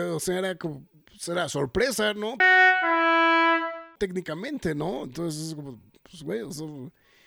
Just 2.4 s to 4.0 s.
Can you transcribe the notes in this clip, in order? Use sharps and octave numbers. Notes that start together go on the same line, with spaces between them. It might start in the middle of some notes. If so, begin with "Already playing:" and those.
Already playing: F#4
E4